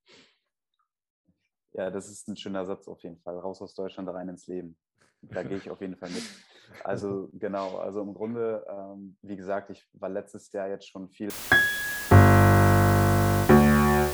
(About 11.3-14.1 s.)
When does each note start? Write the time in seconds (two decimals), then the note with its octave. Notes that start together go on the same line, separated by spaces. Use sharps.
11.52 G#6
12.11 G1
13.49 D2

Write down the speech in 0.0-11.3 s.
Ja, das ist ein schöner Satz auf jeden Fall. Raus aus Deutschland, rein ins Leben. Da gehe ich auf jeden Fall mit. Also genau, also im Grunde, ähm, wie gesagt, ich war letztes Jahr jetzt schon viel